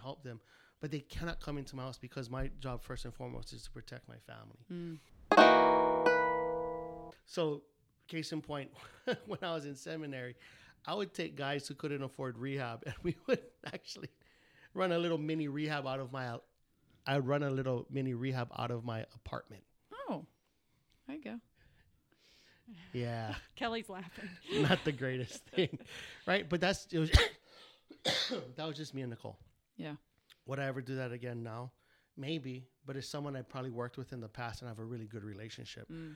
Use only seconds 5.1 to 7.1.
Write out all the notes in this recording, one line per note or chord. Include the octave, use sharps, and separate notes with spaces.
G#4
E3 A#3 D#4 F#4
B4